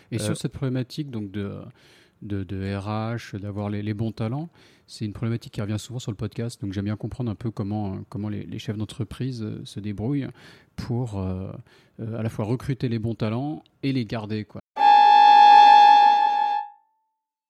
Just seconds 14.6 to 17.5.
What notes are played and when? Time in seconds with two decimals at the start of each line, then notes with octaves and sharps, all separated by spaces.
14.79 G#5 A5